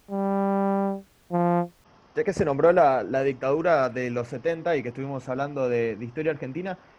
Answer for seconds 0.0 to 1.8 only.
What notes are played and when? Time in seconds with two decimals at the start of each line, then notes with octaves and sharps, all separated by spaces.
0.11 G3
1.32 F3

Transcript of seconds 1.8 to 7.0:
Ya que se nombró la, dictadura de los 70 y que estuvimos hablando de, historia argentina,